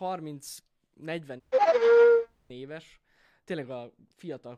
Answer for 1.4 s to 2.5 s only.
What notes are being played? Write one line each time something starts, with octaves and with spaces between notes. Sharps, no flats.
C5
G#5
E5
B4
A#4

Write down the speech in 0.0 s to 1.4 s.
30-40